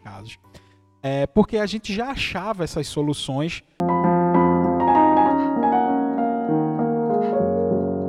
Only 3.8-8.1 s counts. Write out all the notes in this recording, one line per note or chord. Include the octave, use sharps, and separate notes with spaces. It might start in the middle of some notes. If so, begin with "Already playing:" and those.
Already playing: F2 F3
B5
F3
F2 B5
F3
A#5
G#5
D#4 A#5
G#5
C#4 A#5
A#3
G#5
F#5
C#4
A#3 F5
D#3
A#3
G#3 F5
C#5
F#1
A#4
F#1
A#4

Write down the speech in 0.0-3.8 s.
casos. É, porque a gente já achava essas soluções,